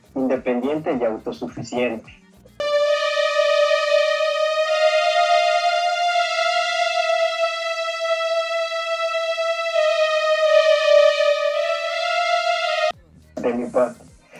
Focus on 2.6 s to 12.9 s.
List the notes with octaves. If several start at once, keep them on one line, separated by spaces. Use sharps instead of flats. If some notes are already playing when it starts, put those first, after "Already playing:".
Already playing: D5
D#5
F5
F5
E5
E5
D#5
D5
E5
F5
E5
D#5